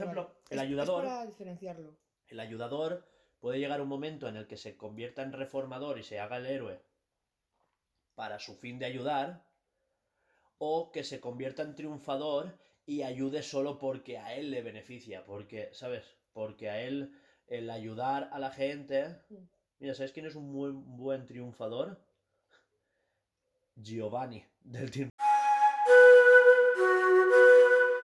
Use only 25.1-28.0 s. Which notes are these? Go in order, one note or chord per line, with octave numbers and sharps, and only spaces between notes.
G#5
B4
F#4
B4